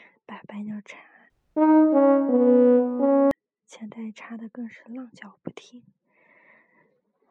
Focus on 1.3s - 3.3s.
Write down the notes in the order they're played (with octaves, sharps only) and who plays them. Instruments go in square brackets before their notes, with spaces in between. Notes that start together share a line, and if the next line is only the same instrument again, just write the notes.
[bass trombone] D#4
C#4
B3
C#4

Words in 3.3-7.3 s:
千代插的更是浪叫不停。